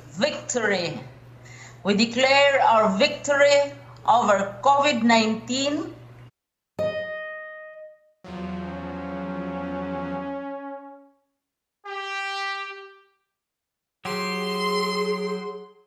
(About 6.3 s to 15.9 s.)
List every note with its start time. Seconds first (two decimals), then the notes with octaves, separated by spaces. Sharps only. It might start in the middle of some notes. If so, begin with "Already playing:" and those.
6.79 D#5
8.24 E2 F3 F#3
8.65 C#4
11.86 G4
14.05 F#3 G4 G#4 C6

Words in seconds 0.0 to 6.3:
victory we declare our victory over COVID 19,